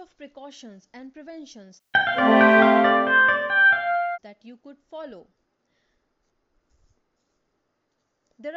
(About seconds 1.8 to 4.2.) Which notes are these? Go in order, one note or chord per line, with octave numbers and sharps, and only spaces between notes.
G5
F5
A3 C4 G4 D5
G5
F5
D5
C5
D5
G5
F5